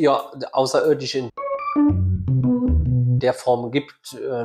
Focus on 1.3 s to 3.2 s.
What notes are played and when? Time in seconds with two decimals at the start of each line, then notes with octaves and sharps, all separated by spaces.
1.38 C#5
1.59 D6
1.76 D4
1.89 F#2
2.28 C3
2.44 B3
2.68 D#2
2.86 B2